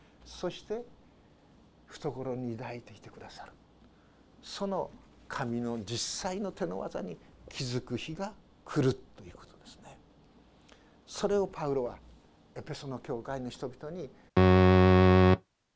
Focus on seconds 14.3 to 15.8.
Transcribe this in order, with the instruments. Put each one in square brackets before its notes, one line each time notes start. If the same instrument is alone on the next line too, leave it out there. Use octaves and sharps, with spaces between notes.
[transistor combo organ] F#2